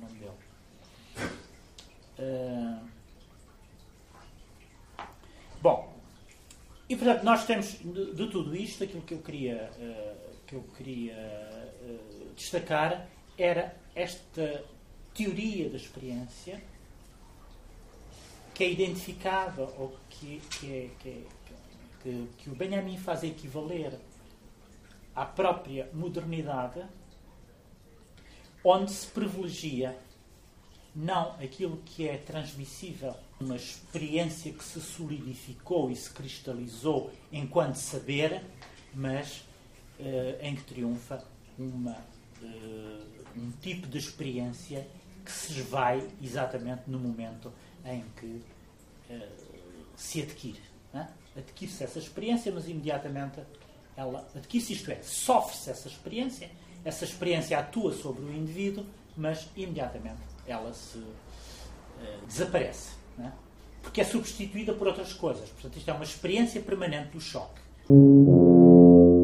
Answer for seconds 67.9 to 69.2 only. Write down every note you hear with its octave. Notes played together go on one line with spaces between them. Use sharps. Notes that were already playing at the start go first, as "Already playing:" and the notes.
Already playing: C#3
F2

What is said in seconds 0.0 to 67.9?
nome dele. Uh, bom, e portanto nós temos de, de tudo isto, aquilo que eu queria, uh, que eu queria uh, destacar era esta teoria da experiência que é identificada ou que, que, é, que, é, que, que o Benjamin faz equivaler à própria modernidade, onde se privilegia não aquilo que é transmissível, uma experiência que se solidificou e se cristalizou enquanto saber, mas uh, em que triunfa uma, uh, um tipo de experiência que se esvai exatamente no momento em que uh, se adquire. É? Adquire-se essa experiência, mas imediatamente ela adquire-se, isto é, sofre-se essa experiência, essa experiência atua sobre o indivíduo, mas imediatamente ela se uh, desaparece. É? Porque é substituída por outras coisas. Portanto, isto é uma experiência permanente do choque.